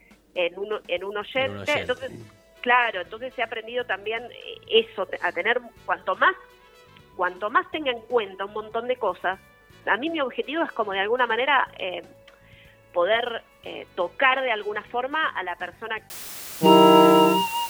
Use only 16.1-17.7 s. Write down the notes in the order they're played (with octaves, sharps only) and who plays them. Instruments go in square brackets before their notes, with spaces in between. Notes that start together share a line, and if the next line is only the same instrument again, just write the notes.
[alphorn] D#3 [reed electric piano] F#3 G4 [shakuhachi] E4 [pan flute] A#5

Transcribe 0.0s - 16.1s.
en un, en un oyente, entonces, claro, entonces he aprendido también eh, eso, a tener, cuanto más, cuanto más tenga en cuenta un montón de cosas, a mí mi objetivo es como de alguna manera eh, poder eh, tocar de alguna forma a la persona